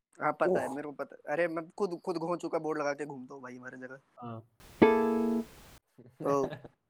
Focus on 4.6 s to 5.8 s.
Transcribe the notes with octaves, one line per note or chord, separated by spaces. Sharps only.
A#3 E4 G#4 A4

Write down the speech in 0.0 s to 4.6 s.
हाँ पता है मेरे को पता। अरे मैं खुद खुद घोंचू का बोर्ड लगा के घूमता हूँ भाई हमारे जगह। हाँ।